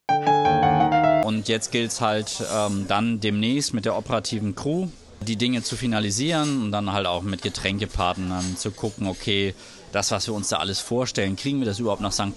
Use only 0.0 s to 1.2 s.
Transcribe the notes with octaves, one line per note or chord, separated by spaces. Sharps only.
D3 G5
D3 G#5
D#2 G5
D#2 F#5
D#3 F#5
F5
E5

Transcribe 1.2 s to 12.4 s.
Und jetzt gilt es halt ähm, dann demnächst mit der operativen Crew die Dinge zu finalisieren und dann halt auch mit Getränkepartnern zu gucken, okay, das, was wir uns da alles vorstellen, kriegen wir das überhaupt nach St.